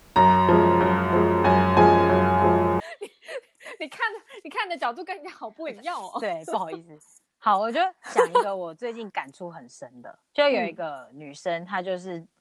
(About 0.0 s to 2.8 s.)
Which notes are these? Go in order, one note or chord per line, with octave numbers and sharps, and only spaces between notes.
F#2 A#5
F3 G#3
F#2
F3 G#3
F#2 G#5
F3 G#3 G#5
F#2
F3 G#3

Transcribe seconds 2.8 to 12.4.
你你看的你看的角度跟人家好不一样哦。对，不好意思。好，我就讲一个我最近感触很深的，就有一个女生，她就是